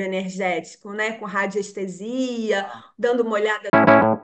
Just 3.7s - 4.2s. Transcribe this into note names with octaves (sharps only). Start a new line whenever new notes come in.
A2 C#4 E4
A2 C#4 E4
A2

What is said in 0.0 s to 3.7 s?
energético, né? Com radiestesia, dando uma olhada